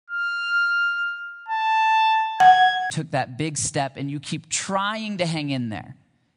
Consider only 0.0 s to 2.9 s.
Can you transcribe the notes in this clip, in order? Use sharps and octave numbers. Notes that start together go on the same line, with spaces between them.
F6
A5
F#5 G#6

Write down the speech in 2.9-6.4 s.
took that big step, and you keep trying to hang in there.